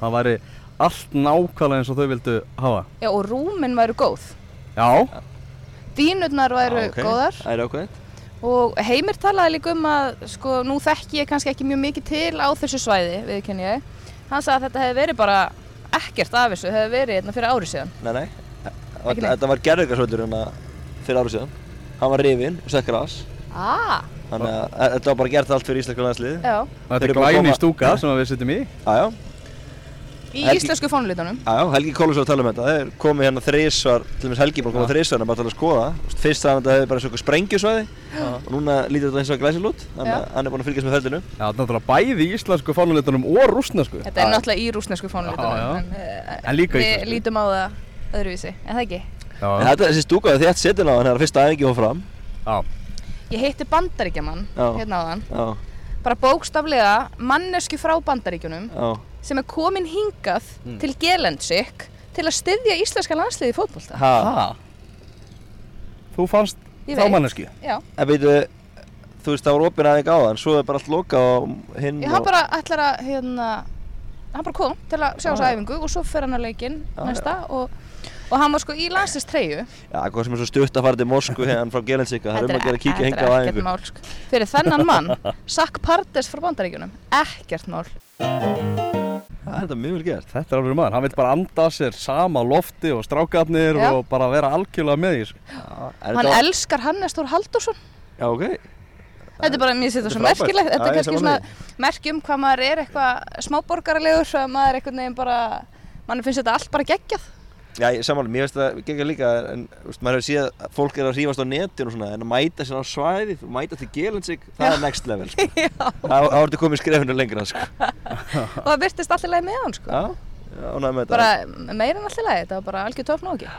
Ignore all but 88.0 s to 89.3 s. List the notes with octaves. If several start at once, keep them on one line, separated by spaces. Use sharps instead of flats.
C3 G#3 C4 F4 D#5 F#5
C3 G#3 B4 D5 G5 A5
G#2 D#3
F4 G4 A4
G3 C#4 D#4 G4 A#4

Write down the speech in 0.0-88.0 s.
Það væri allt nákvæmlega eins og þau vildu hafa. Já, og rúmin væru góð. Já, Dínurnar væru Já, ok. góðar. Það er ákveðið. Og Heimir talaði líka um að sko, nú þekki ég kannski ekki mjög mikið til á þessu svæði, viðkenni ég. Hann sagði að þetta hefði verið bara ekkert af þessu, hefði verið hérna fyrir ári síðan. Nei, nei. Þetta var gerðugarsvöldur hérna fyrir árið síðan. Hann var rifinn og sett gras. Ah, Þannig að þetta var bara gert allt fyrir íslenska landslið Já, þetta er glæni koma- stúka sem við sittum í. Jájá, í Helgi- íslensku fónulitunum jájá, Helgi Kólusson tala um þetta. Þeir komið hérna þrísvar, til dæmis Helgi búin að koma þrísvar en bara til að skoða. Fyrst að þetta hefði bara svona sprengjusvæði og núna lítur þetta eins og glæsilút Þannig Já. að hann er búin að fylgjast með ferlinu Já, þetta er náttúrulega bæði í íslensku Já, já. á Já, á já, Ég hitti bandaríkjaman Já. hérna áðan. Já, bara bókstaflega mannesku frá bandaríkjunum já. sem er komin hingað Mm. til Gelensik til að styðja íslenska landsliði Ha, ha? Þú fannst Ég þá mannesku Já, en veitu Þú veist, það var opinn aðeins á þann, svo er bara allt loka og hinn ég hann bara ætlar að hérna, hann bara kom til að sjá þessu Já. æfingu og svo fer hann að leikinn Já, næsta og, og hann var sko í landslist treyju. Já, hvað sem er svo stutt að fara til Moskvu hérna frá Gelensika, það er um að gera kíkja hinga á æfingu. sko. fyrir þennan mann Sack Pardes frá bandaríkjunum ekkert mál.